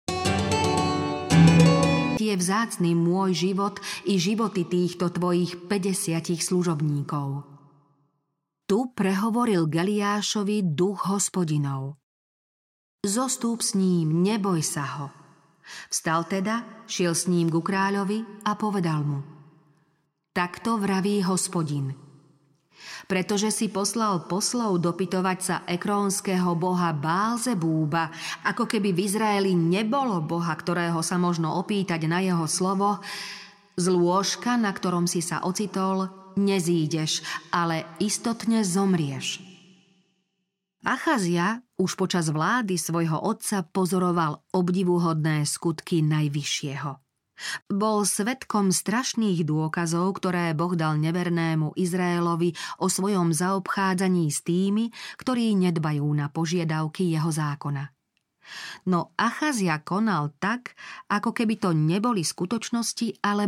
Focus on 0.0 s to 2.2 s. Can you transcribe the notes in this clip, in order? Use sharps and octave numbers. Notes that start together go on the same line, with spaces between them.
F#4
G2 D3 G3 D4 G4
A4
A4
F#4
F#4
C#3 E3 B3 D4 G4
B4
B4
C#5
B4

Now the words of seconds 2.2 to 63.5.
ti je vzácný môj život i životy týchto tvojich 50 služobníkov. Tu prehovoril Geliášovi duch hospodinov. Zostúp s ním, neboj sa ho. Vstal teda, šiel s ním ku kráľovi a povedal mu Takto vraví hospodin. Pretože si poslal poslov dopytovať sa ekrónskeho boha Bálzebúba, ako keby v Izraeli nebolo boha, ktorého sa možno opýtať na jeho slovo, z lôžka, na ktorom si sa ocitol, nezídeš, ale istotne zomrieš. Achazia už počas vlády svojho otca pozoroval obdivuhodné skutky Najvyššieho. Bol svetkom strašných dôkazov, ktoré Boh dal nevernému Izraelovi o svojom zaobchádzaní s tými, ktorí nedbajú na požiadavky jeho zákona. No Achazia konal tak, ako keby to neboli skutočnosti, ale